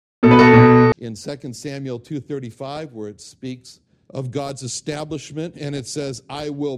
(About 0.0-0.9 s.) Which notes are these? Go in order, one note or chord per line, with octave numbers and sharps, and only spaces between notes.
B2 A4
B4
F#4 A4
B2